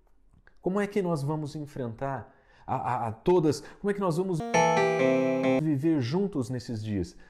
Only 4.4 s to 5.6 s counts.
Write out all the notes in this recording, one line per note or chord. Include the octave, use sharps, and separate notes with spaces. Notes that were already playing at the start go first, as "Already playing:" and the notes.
Already playing: A#3
E3 A4
G4
C3
C3